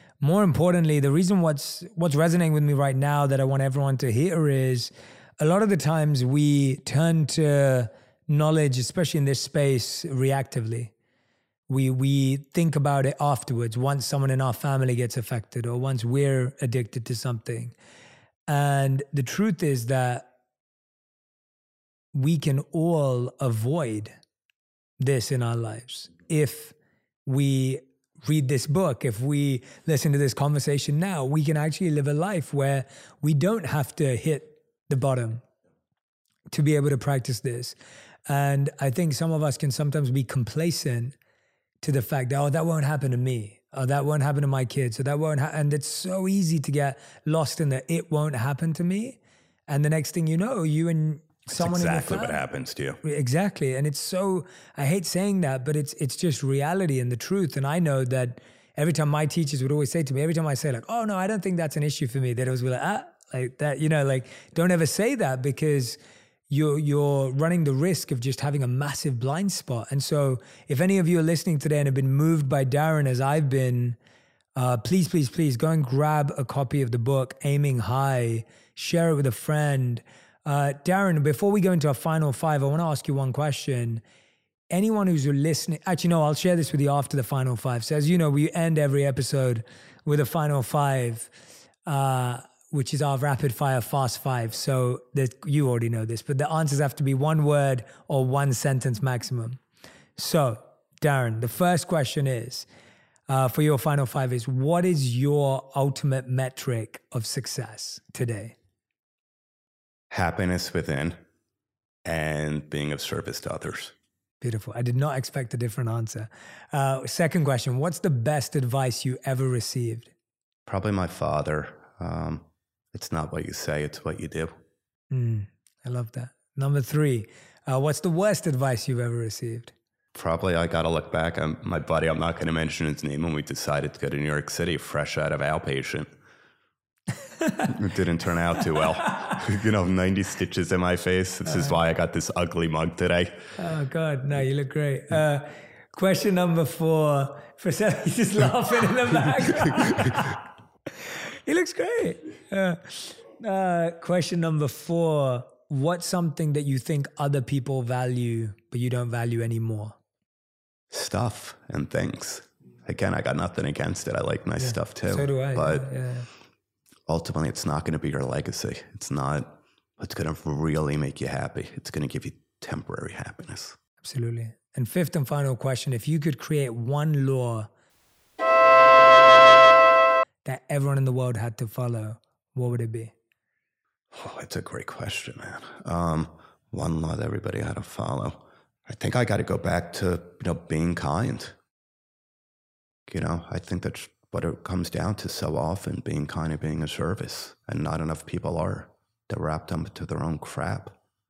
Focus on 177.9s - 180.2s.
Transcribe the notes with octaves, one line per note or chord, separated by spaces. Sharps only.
C5 E5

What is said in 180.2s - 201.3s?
that everyone in the world had to follow, what would it be? Oh, it's a great question, man. Um, one law that everybody had to follow. I think I got to go back to you know being kind. You know, I think that's what it comes down to so often: being kind and being a service, and not enough people are. They're wrapped up into their own crap,